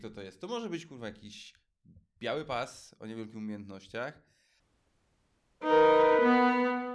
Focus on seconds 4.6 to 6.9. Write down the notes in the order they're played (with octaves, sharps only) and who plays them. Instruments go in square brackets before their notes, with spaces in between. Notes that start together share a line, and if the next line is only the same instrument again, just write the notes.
[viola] D#4 A#4 [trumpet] B4
[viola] B3